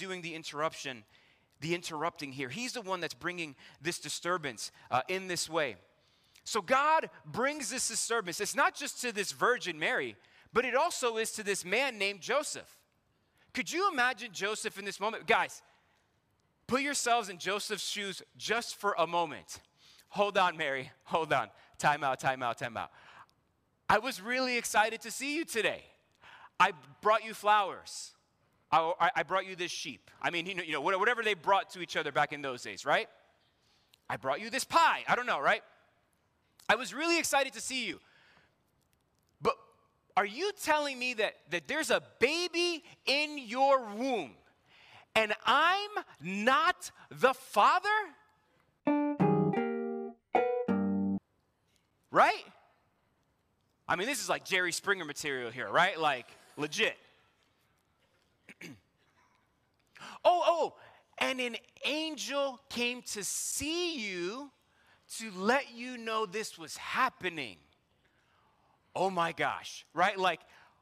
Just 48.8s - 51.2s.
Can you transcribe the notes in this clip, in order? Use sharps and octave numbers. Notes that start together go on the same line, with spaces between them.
D4
F#2 D#3 G3 G#4
A#3 G4
A#4 B4 F#5
G2 A#3